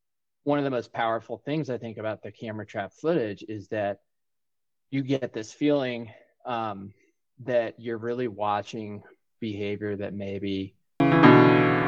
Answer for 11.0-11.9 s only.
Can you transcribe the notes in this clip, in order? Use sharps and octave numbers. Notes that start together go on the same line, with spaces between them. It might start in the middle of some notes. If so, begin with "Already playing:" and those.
Already playing: C#3 E3
E3
B2 D3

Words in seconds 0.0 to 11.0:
one of the most powerful things I think about the camera trap footage is that you get this feeling um, that you're really watching behavior that maybe